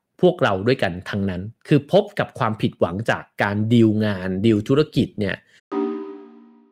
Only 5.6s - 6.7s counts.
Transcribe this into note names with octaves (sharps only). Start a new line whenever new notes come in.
A#3 D4 D#4 G4